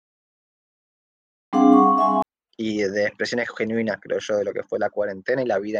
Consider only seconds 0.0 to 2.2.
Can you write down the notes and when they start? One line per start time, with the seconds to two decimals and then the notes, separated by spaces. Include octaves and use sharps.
1.53 G3 C4 D4 G#4 F5 F#5
1.73 C#6
1.98 E5 F#5 G#5 C6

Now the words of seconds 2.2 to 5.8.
y de expresiones genuinas, creo yo, de lo que fue la cuarentena y la vida